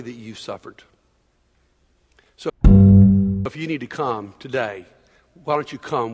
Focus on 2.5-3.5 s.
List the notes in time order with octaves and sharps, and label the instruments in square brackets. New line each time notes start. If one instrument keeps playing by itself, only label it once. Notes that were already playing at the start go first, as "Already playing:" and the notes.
[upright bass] G2